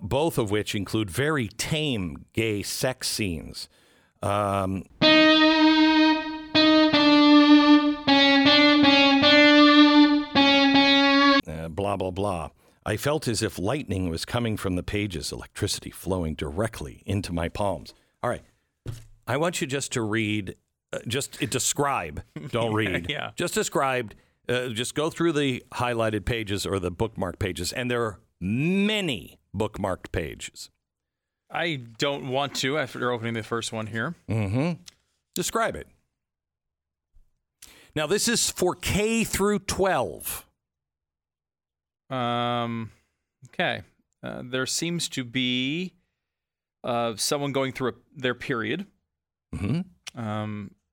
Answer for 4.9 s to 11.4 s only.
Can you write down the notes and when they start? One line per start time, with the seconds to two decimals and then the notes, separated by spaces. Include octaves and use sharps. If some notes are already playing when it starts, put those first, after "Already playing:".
5.03 D#4
6.55 D#4
6.93 D4
8.08 C#4
8.46 D4
8.83 C#4
9.22 D4
10.36 C#4
10.75 C#4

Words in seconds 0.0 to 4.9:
both of which include very tame gay sex scenes, um,